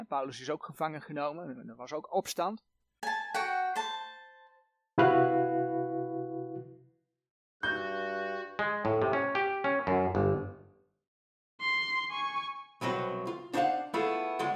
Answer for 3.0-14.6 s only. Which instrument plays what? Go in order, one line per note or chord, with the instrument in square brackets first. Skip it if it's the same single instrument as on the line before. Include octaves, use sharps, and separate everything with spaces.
[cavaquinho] G#5 A5
F#4 F#5 G5
C5 A5
[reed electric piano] C3 E4 F#4 B4 F5 F#6
[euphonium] G2 [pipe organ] F#4 [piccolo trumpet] F#6 [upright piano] G6
[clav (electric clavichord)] G#3
A2
C3
C#4
G4
C#4
F#2
G1
[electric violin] C6
G#5 C#6
[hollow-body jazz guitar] C2 B2 F#3 C4 B4
F4
D4 D#4 C5 C#5 F5 F#5
A3 B3 E4 F4 G#4 A4
C#2 G#3 D5 F#5 C6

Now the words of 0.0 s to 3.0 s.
Paulus is ook gevangen genomen. En er was ook opstand.